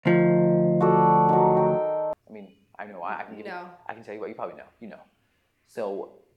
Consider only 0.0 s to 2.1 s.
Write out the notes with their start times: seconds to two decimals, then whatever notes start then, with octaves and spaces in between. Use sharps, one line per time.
0.06 D2 D#3 F3
0.81 F#4 A4 D5
1.29 D#3 F#3
1.57 G5